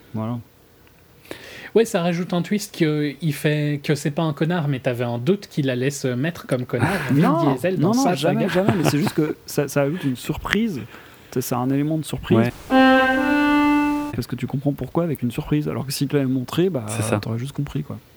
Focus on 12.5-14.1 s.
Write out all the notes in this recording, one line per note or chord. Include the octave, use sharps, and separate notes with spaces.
C4
D4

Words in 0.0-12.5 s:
Voilà. Ouais, ça rajoute un twist que il fait que c'est pas un connard, mais t'avais un doute qu'il allait se mettre comme connard. Vin Non, Diesel dans non, non, sa jamais, saga. jamais. Mais c'est juste que ça, ça ajoute une surprise. C'est un élément de surprise Ouais.